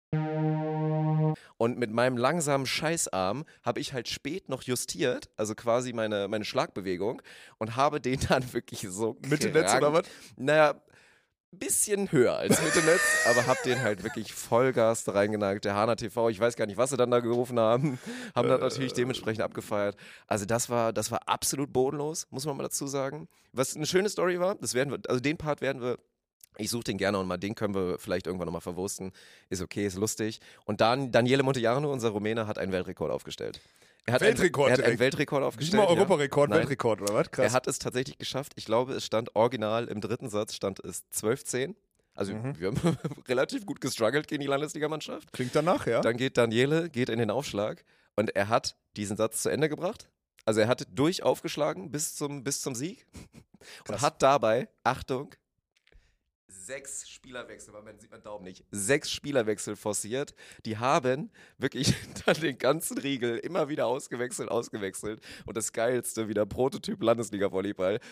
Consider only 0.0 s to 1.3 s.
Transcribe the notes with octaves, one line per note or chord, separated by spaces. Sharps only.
D#3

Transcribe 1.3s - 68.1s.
Und mit meinem langsamen Scheißarm habe ich halt spät noch justiert, also quasi meine, meine Schlagbewegung und habe den dann wirklich so Mitte Netz oder was? Naja, bisschen höher als Mitte Netz, aber hab den halt wirklich Vollgas da reingenagt. Der Hana TV, ich weiß gar nicht, was sie dann da gerufen haben, haben das natürlich dementsprechend abgefeiert. Also das war, das war absolut bodenlos, muss man mal dazu sagen. Was eine schöne Story war, das werden wir, also den Part werden wir ich suche den gerne und mal den können wir vielleicht irgendwann nochmal verwursten. Ist okay, ist lustig. Und dann Daniele Montejarno, unser Rumäne, hat einen Weltrekord aufgestellt. Er hat Weltrekord einen, er hat einen? Weltrekord Nicht aufgestellt. mal Europarekord, Nein. Weltrekord oder was? Krass. Er hat es tatsächlich geschafft. Ich glaube, es stand original im dritten Satz, stand es 12-10. Also Mhm. wir haben relativ gut gestruggelt gegen die Landesligamannschaft. Klingt danach, ja? Dann geht Daniele, geht in den Aufschlag und er hat diesen Satz zu Ende gebracht. Also er hat durch aufgeschlagen bis zum, bis zum Sieg und Krass. hat dabei, Achtung, sechs Spielerwechsel, weil man sieht man Daumen nicht, sechs Spielerwechsel forciert. Die haben wirklich dann den ganzen Riegel immer wieder ausgewechselt, ausgewechselt. Und das Geilste, wieder Prototyp Landesliga-Volleyball.